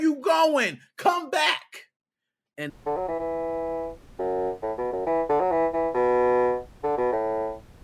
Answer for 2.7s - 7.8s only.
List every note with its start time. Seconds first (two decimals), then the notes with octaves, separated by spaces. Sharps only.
2.86 D3
2.97 F#3
3.08 E3
3.19 E3
4.19 F#2
4.62 A2
4.78 B2
4.92 F#2
5.07 E3
5.29 D3
5.40 F#3
5.51 E3
5.73 E3
5.94 B2
6.83 D3
6.98 B2
7.12 A2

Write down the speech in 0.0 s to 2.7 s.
you going? Come back. And